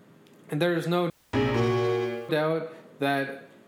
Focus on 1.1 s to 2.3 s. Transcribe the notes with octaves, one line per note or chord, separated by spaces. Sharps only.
A#1 C3 G#4
A#2 F#4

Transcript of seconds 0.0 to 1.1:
and there is no